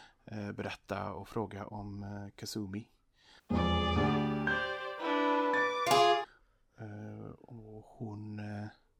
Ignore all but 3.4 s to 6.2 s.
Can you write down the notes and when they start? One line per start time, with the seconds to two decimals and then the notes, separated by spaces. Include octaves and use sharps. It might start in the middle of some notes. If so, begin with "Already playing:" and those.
3.50 E1 F2 G#4 D5
3.96 D2 G4
4.47 C5 D5 G6
4.99 D4 E4 B4
5.53 D6 A6
5.87 F4 G#4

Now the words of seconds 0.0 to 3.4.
eh, berätta och fråga om eh, Kazumi.